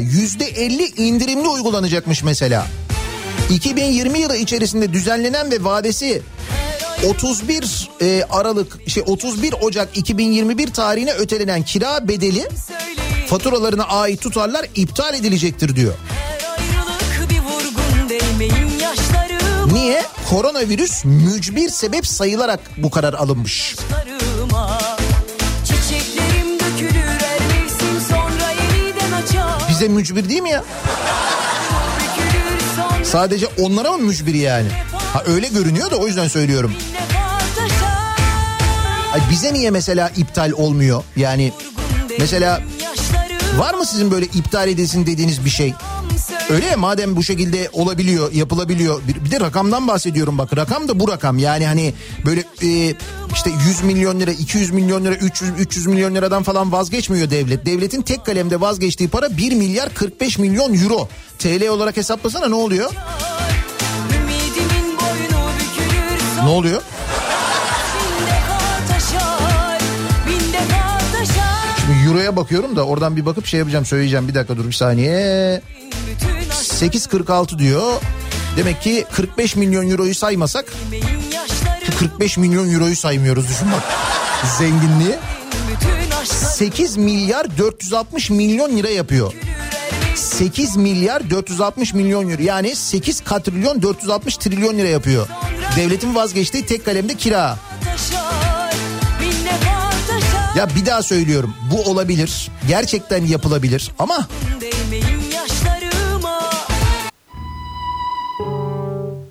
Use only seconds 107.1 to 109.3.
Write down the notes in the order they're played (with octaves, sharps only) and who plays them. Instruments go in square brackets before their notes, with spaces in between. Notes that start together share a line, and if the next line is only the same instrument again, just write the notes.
[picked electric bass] A#1 D#2 [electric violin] B5
[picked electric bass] F#2 C#3 [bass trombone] G3 [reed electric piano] G#4